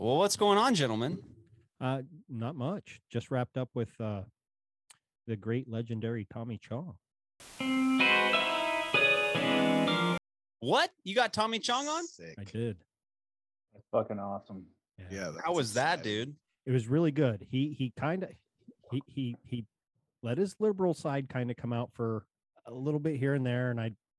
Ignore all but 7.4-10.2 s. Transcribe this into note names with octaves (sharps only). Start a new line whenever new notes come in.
C4
G#3 F#4 B4 C5
D#4 E4 E5 E6
G#4 B4 C#5 D5 D#6
E3 G#3 B3 C4 D4
F3 A#4 C5 D6 F6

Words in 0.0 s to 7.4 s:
Well, what's going on, gentlemen? Uh, not much. Just wrapped up with uh, the great legendary Tommy Chong.